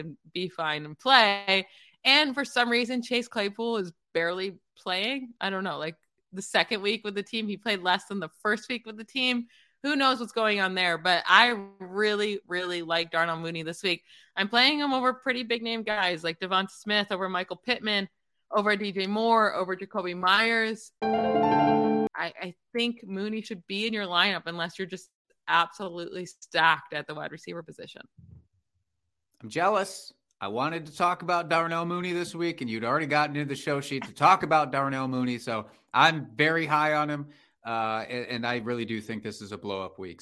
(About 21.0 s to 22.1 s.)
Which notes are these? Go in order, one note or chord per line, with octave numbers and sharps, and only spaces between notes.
A3 G5
F5
A3
C5
D3 F5
A5
D3 G5
F5
A3 G5
A3